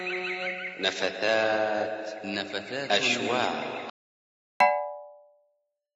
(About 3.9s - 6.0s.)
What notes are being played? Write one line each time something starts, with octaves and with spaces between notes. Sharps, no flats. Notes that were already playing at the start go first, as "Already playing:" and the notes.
D5 F#5 G#5 B5